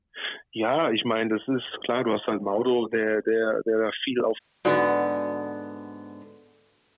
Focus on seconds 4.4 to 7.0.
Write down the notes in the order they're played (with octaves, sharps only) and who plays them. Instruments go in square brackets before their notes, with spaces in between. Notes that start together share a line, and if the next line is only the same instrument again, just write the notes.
[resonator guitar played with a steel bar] G#2 D3 B3 [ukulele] F#4 D5